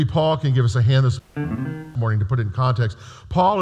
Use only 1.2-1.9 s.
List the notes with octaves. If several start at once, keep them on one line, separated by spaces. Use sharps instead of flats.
D3
E2
A2
C3
D#3